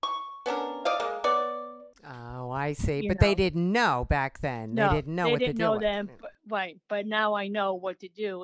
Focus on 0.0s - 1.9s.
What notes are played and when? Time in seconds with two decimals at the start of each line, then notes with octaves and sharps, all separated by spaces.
0.03 C#6
0.46 B3 C#4 D4 A#4
0.85 D5 D#5 F5
1.00 G#3 A#3
1.24 B3 C#5 D5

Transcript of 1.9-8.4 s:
Oh, I see. You but know? they didn't know back then. No, they didn't know what they what didn't to know do. Them, but, right. But now I know what to do.